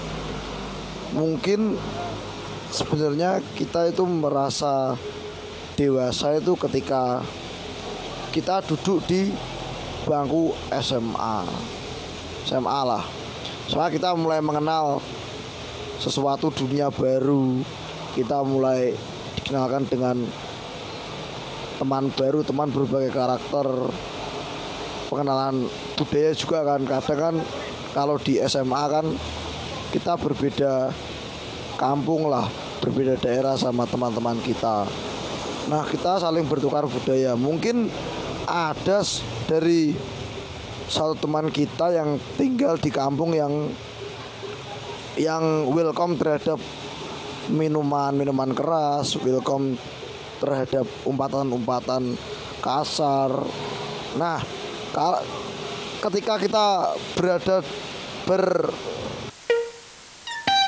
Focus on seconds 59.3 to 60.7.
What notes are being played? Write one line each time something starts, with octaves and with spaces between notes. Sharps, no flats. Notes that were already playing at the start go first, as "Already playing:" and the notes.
A#4
A#5 A6
G5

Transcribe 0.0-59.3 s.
mungkin sebenarnya kita itu merasa dewasa itu ketika kita duduk di bangku SMA SMA lah. Soalnya kita mulai mengenal sesuatu dunia baru. Kita mulai dikenalkan dengan teman baru teman berbagai karakter. Pengenalan budaya juga kan. Kadang kan kalau di SMA kan kita berbeda kampung lah berbeda daerah sama teman-teman kita. Nah kita saling bertukar budaya. Mungkin ada dari satu teman kita yang tinggal di kampung yang yang welcome terhadap minuman minuman keras welcome terhadap umpatan-umpatan kasar. Nah ketika kita berada ber